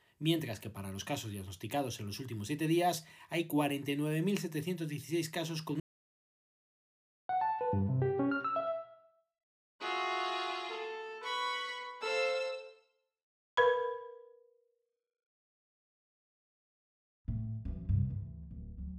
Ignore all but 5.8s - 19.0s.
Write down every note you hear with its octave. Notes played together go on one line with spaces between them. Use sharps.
F#5
A5
B4
G2
C3
G4
C#4
F6
E6
E5
F4 F#4 G#4 E5
A4
B4 B5 C#6
A4 C5 F5 E6
A#4 B4 B5
A2
F#2 E3
G2 C3
D2 E3
D1
D2 F#3